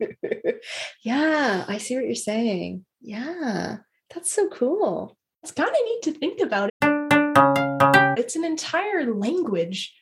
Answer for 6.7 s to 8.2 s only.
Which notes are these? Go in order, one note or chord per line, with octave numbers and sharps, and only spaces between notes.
D4
D4
C#3
F5
C#3
G4